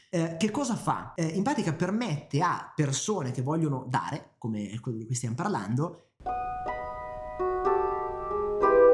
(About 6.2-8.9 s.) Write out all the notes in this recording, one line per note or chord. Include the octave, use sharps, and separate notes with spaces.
F#5 D#6
D#5 B5
F#4
G4 A4
G#3
E4 G4 B4 C5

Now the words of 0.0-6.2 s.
Eh, che cosa fa? Eh, in pratica permette a persone che vogliono dare, come quello di cui stiamo parlando,